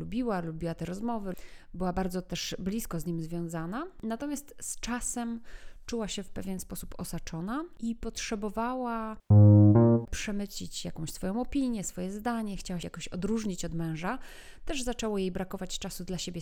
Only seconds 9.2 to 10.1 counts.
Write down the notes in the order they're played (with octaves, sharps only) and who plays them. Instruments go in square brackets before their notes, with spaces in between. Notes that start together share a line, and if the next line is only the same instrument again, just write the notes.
[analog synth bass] G#2
A#2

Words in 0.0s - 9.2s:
lubiła, lubiła te rozmowy, była bardzo też blisko z nim związana. Natomiast z czasem czuła się w pewien sposób osaczona i potrzebowała